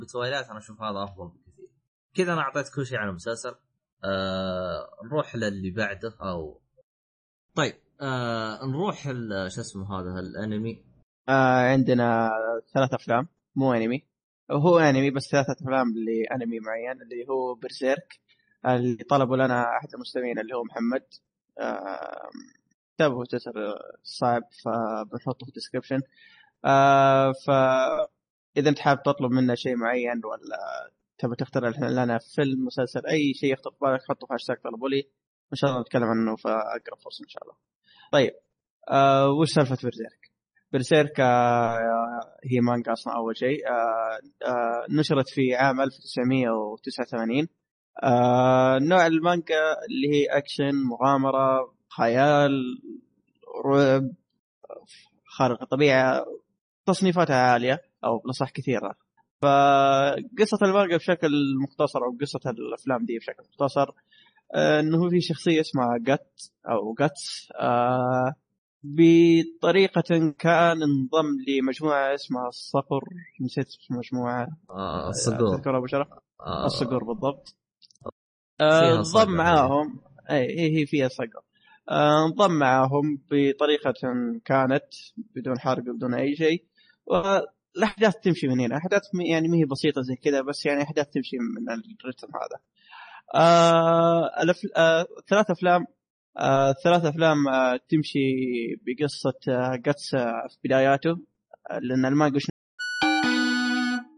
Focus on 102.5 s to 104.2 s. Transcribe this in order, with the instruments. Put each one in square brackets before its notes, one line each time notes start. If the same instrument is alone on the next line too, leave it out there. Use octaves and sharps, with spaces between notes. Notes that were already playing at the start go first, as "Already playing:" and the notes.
[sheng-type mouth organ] F#6
[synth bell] D#4 [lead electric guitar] G5
[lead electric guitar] B3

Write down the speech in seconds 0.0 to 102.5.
بتوايلايت أنا أشوف هذا أفضل بكثير. كذا أنا أعطيت كل شيء عن المسلسل. آه نروح للي بعده أو. طيب آه نروح شو اسمه هذا الأنمي. آه عندنا ثلاث أفلام مو أنمي. هو أنمي بس ثلاثة أفلام لانمي معين اللي هو Berserk اللي طلبوا لنا أحد المستمعين اللي هو محمد تابعوا تويتر صعب فبنحطه في ال description ف إذا أنت حابب تطلب منا شيء معين ولا تبي تختار لنا فيلم مسلسل أي شيء يخطر في بالك حطه في هاشتاج طلبوا لي إن شاء الله نتكلم عنه في اقرب فرصة إن شاء الله. طيب وش سالفة Berserk؟ Berserk آه هي مانجا أصلا أول شيء. آه آه نشرت في عام 1989 آه نوع المانجا اللي هي أكشن مغامرة خيال رعب خارق الطبيعة تصنيفاتها عالية أو بالاصح كثيره فقصة المانجا بشكل مختصر أو قصة الأفلام دي بشكل مختصر إنه في شخصية اسمها جت أو جاتس. آه بطريقة كأن انضم لمجموعة اسمها الصقر. نسيت اسم المجموعة. آه الصقور. تذكرها أبو شرف. آه. الصقر بالضبط. آه، انضم معاهم. اي إيه هي فيها صقر. آه، انضم معاهم بطريقة كانت بدون حرق بدون أي شيء. والأحداث تمشي من هنا. أحداث يعني ما هي بسيطة زي كذا بس يعني أحداث تمشي من الرتم هذا. آه الأفل... آه ثلاث أفلام آه ثلاث أفلام آه تمشي بقصة آه جاتس آه في بداياته آه، لأن المانجا وش